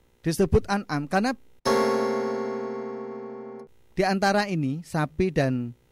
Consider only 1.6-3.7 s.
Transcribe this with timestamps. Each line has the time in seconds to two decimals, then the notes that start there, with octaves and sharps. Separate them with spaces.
1.66 C3 A3 A#3 C#4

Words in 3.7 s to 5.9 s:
di antara ini sapi dan